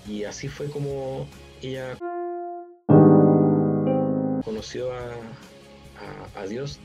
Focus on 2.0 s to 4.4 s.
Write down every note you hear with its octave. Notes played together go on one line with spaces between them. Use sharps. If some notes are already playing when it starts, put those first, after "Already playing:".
Already playing: F4
G#2 D#3 G3 B3 D4
C4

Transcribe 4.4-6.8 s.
conoció a, a- a Dios